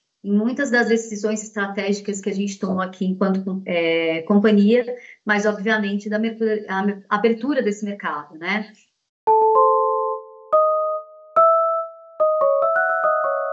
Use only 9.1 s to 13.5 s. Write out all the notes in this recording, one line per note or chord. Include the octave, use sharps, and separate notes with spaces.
A4 A5
A4 A5
C5 C6
D#5 D#6
E5 E6
D#5 D#6
C#5 C#6
E5 E6
F#5 F#6
E5 E6
D#5 D#6
C#5 C#6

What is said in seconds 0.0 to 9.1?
em muitas das decisões estratégicas que a gente tomou aqui enquanto é, companhia, mas obviamente da abertura desse mercado, né?